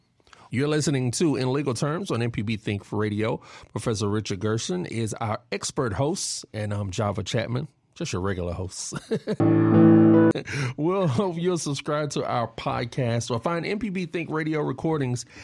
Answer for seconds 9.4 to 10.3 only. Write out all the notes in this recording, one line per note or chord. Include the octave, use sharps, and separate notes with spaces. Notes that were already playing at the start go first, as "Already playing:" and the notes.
Already playing: A1 A2 E3 D4 D5
A2 E3
B4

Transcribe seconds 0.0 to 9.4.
You're listening to In Legal Terms on MPB Think Radio. Professor Richard Gershon is our expert host, and I'm Java Chapman just your regular host.